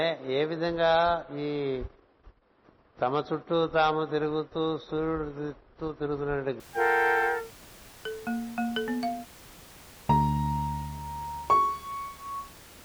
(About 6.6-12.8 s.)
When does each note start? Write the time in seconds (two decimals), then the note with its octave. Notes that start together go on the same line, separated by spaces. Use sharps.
6.76 F4 A4 A#4 F#5 G5
8.05 A4
8.27 A#3
8.58 A#3
8.76 A4
8.88 B3
9.03 F5
10.09 D2 A#5
11.50 C#6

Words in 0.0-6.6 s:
ఏ విధంగా ఈ తమ చుట్టూ తాము తిరుగుతూ సూర్యుడు చుట్టూ తిరుగుతున్నటువంటి